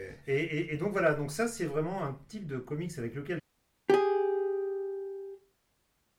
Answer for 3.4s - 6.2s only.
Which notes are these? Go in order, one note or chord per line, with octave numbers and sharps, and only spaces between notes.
G4 G#4